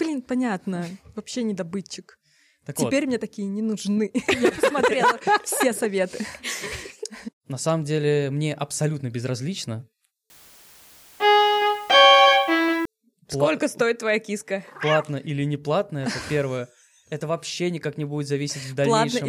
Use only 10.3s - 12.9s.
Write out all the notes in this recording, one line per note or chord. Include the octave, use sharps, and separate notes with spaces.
G#4
C#5 G5
E4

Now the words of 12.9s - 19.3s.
Сколько стоит твоя киска? Платно или не платно, это первое. Это вообще никак не будет зависеть в Платно дальнейшем.